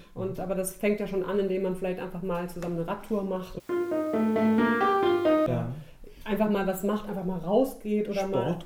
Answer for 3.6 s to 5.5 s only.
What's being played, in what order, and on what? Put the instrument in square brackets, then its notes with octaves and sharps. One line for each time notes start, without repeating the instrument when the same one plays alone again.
[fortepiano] F4
D#4
A3
A3
A#3
G4
F4
D#4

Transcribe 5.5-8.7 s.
oder einfach mal was macht, einfach mal rausgeht oder Sport mal.